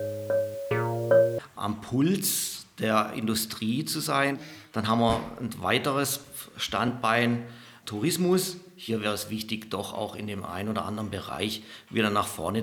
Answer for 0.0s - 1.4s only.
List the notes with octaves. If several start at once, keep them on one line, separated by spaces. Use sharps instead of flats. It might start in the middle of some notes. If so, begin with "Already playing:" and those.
Already playing: G#2 C#5
C#5
A#2 G#4
C#5